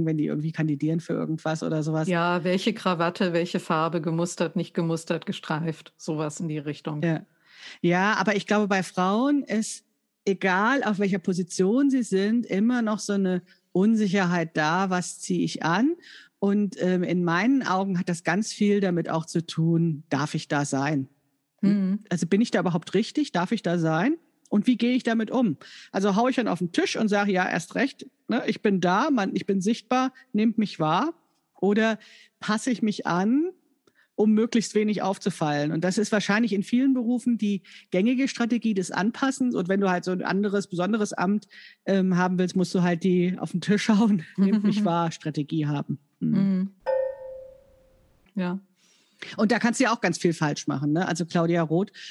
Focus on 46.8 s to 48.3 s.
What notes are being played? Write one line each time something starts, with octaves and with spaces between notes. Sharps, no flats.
C5 C#5 D#5 E5 A5 A#5